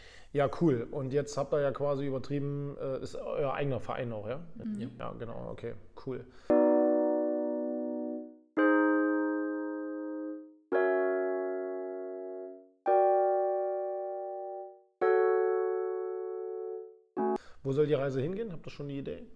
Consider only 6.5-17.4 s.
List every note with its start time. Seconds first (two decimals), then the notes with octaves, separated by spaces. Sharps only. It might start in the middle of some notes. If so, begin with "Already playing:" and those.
Already playing: B3 D#4 F#4 B4 D5
8.57 D#4 G#4 C5
10.72 C#4 F#4 A#4 C#5 E5
12.86 F#4 A#4 D5 G5
15.01 F#4 A4 C#5 F#5
17.17 A3 C#4 F#4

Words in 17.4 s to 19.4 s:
Wo soll die Reise hingehen? Habt ihr schon eine Idee?